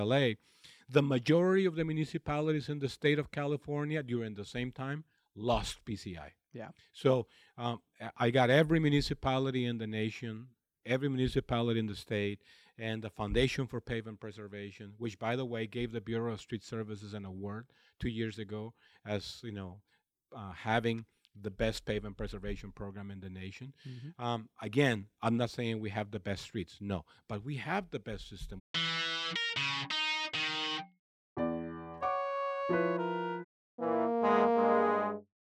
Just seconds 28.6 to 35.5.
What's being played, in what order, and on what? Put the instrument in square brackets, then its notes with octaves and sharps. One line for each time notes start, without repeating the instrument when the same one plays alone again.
[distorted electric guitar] E3
A#4
C#3
D#4
D#3
[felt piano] E2 D5
[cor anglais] C#5 [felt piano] F#5 C#6 D6
[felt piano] F3 E4 B4
[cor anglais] A#4
[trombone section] A#2 E3 [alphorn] A#3
[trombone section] E2 G#3
G2 G#3